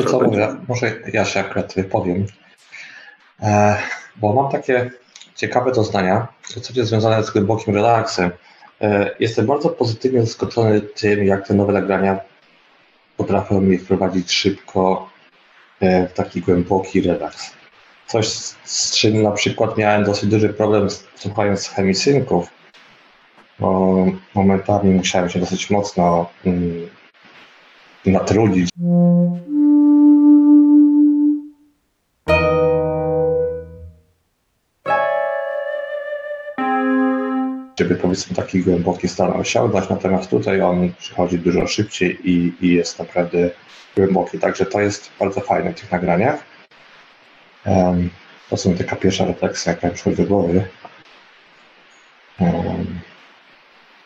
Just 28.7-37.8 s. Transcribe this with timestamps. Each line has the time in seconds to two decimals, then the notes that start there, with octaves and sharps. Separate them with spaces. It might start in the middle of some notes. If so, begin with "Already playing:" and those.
28.77 F3
29.46 D4
32.28 E2 D#3 A#4 B4 D#5
34.86 C#5 D5 E5 G#5
36.58 C4 G#4